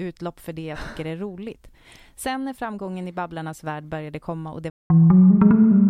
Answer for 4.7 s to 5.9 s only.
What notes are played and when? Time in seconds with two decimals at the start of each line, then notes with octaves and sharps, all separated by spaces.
4.90 E3
5.10 F#3
5.30 G#3
5.41 G#3
5.51 A3
5.71 G3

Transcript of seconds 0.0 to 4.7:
utlopp för det jag tycker är roligt. Sen när framgången i Babblarnas värld började komma och det